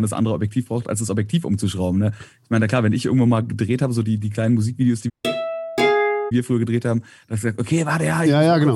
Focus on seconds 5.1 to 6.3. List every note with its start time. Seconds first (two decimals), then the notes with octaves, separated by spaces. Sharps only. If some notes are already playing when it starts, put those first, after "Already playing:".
5.25 E5
5.78 G#4 F5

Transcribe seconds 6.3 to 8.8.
wir früher gedreht haben, da habe ich gesagt, okay, warte, ja, ich ja, ja, genau.